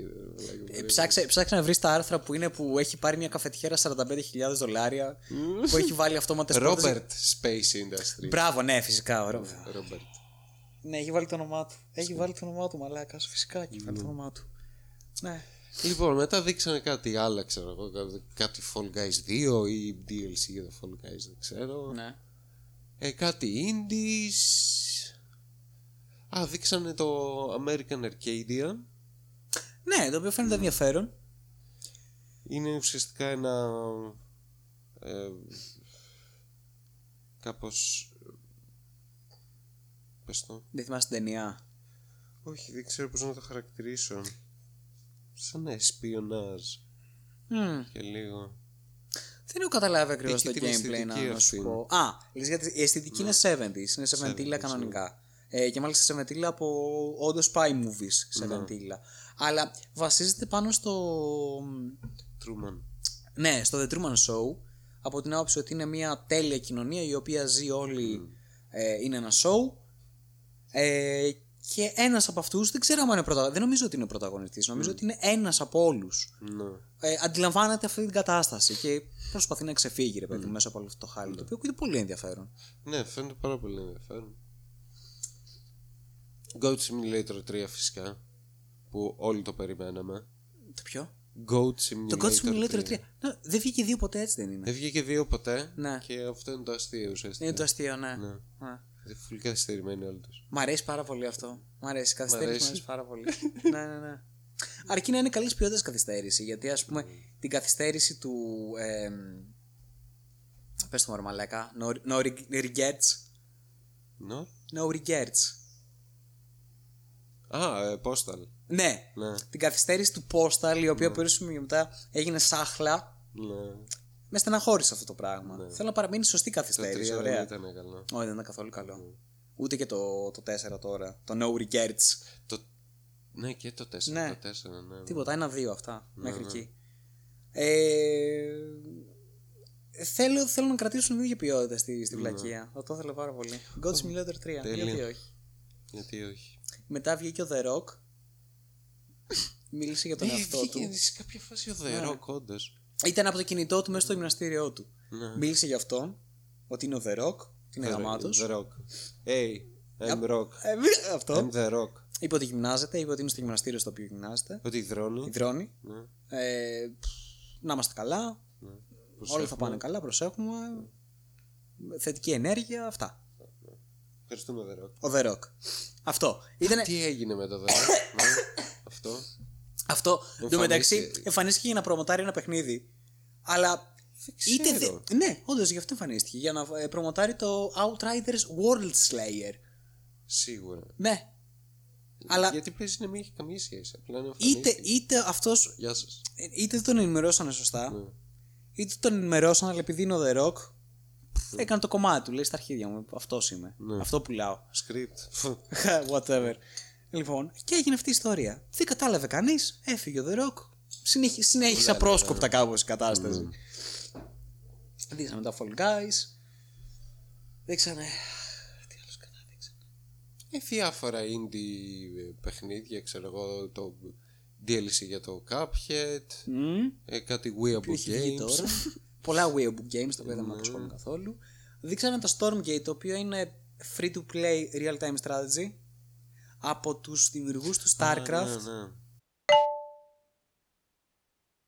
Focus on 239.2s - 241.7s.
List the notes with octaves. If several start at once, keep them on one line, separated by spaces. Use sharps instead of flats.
D5 A5